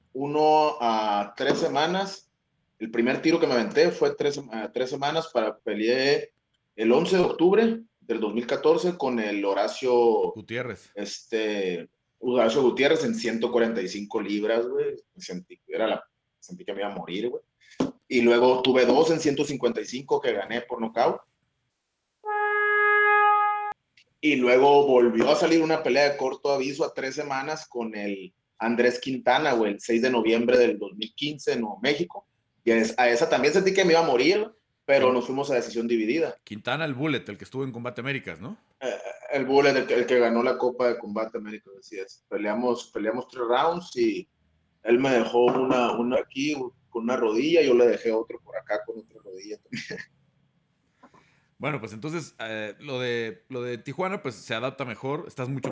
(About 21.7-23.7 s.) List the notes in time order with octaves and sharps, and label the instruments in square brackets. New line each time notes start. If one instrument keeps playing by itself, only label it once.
[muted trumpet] G#4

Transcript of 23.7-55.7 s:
Y luego volvió a salir una pelea de corto aviso a tres semanas con el Andrés Quintana, güey, el 6 de noviembre del 2015 en Nuevo México. Y a esa también sentí que me iba a morir, pero nos fuimos a decisión dividida. Quintana, el Bullet, el que estuvo en Combate Américas, ¿no? Eh, el Bullet, el que, ganó la Copa de Combate Américas, así es. Peleamos, peleamos tres rounds y él me dejó una, una aquí con una rodilla, yo le dejé otro por acá con otra rodilla también. Bueno, pues entonces eh, lo, de, lo de Tijuana pues se adapta mejor, estás mucho